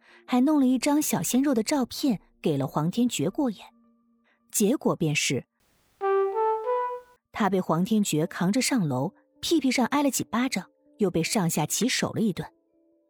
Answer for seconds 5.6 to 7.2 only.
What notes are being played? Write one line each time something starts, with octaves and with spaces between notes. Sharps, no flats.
G4
A4
B4